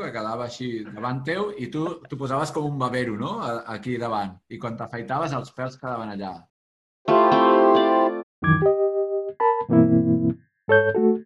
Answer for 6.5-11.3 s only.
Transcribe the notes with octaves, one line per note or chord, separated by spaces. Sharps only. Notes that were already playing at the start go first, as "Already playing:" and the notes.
A3 E4 F4 G4 C5
A3 C4 G5
F4 D5
C#2 F#2 D#3 E3 D6 G#6
G4 D#5
A#4 A5 B5
G2 B2 E3 A#3 C4 E4
G#2 A4 C#5 G6
A3 F#4 A4